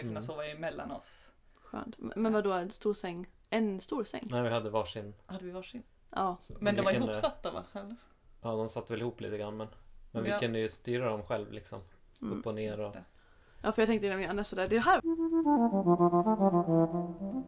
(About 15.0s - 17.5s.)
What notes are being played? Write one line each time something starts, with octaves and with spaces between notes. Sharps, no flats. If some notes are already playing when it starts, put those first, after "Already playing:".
E4
E4
E4
D4
A#3
G3
F3
F3
F3
A3
G3
F3
E3
F3
G3
C4